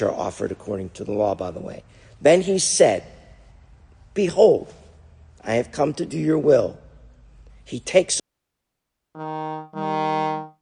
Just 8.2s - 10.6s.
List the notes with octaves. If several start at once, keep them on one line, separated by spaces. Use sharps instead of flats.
D#3
D#3 G3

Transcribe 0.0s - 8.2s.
are offered according to the law, by the way. Then he said, Behold, I have come to do your will. He takes